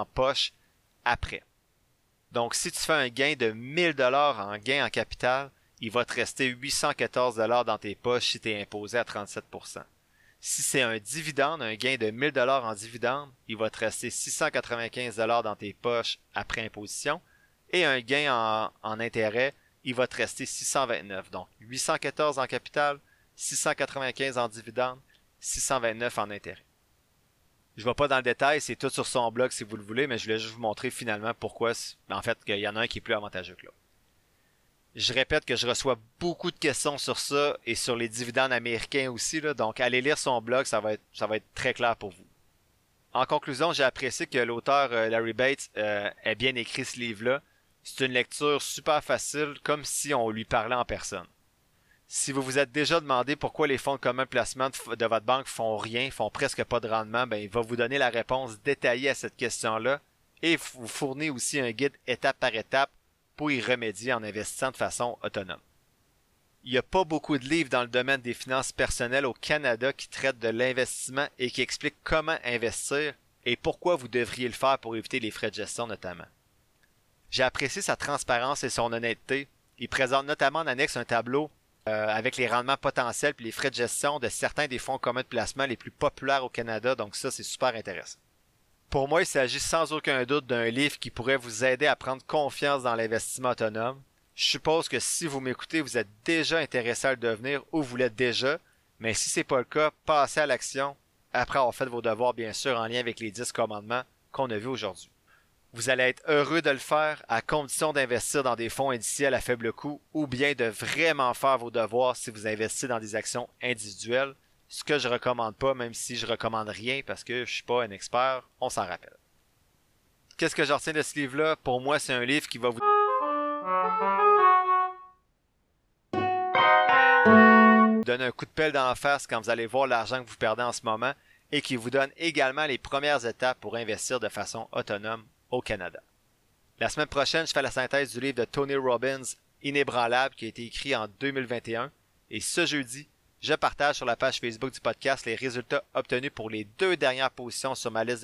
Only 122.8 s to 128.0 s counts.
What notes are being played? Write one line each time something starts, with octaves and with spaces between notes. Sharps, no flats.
G#4
C5
D4
F#3
A4
G3
G#4
F#4
F#4
F#4
D#4 C5 F#5 C6
C4 B4 G#5 A#5
A3 F#4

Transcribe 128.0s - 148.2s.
donner un coup de pelle dans la face quand vous allez voir l'argent que vous perdez en ce moment et qui vous donne également les premières étapes pour investir de façon autonome au Canada. La semaine prochaine, je fais la synthèse du livre de Tony Robbins, inébranlable qui a été écrit en 2021. Et ce jeudi, je partage sur la page Facebook du podcast les résultats obtenus pour les deux dernières positions sur ma liste